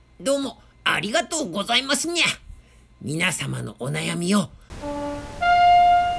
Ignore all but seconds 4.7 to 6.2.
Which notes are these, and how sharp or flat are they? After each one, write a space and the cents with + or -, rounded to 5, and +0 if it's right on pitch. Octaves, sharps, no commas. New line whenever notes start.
D4 -30
F5 +20